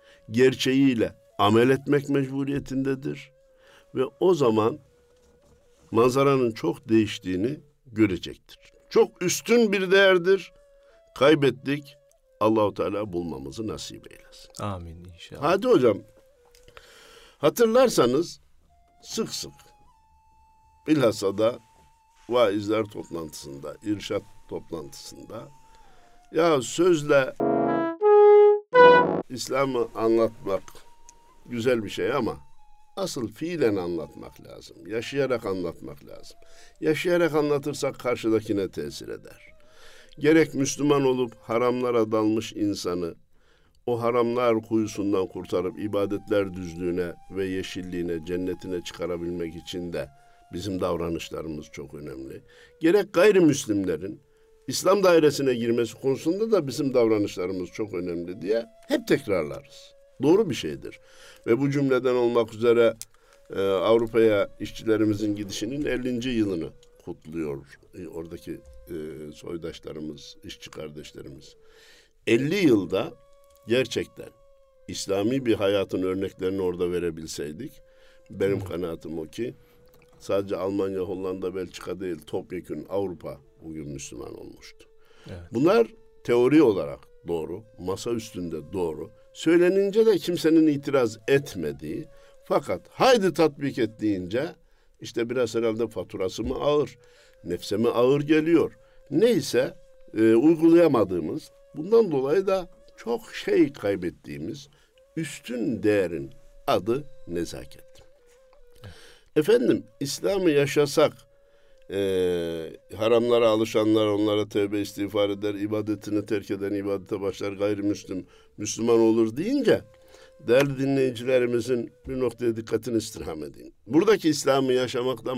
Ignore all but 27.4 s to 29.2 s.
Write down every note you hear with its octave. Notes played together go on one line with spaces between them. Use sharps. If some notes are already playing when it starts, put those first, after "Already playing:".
Already playing: E2 C#3 E3 A#3
E4
G#4
G#1 F#2 E3 B4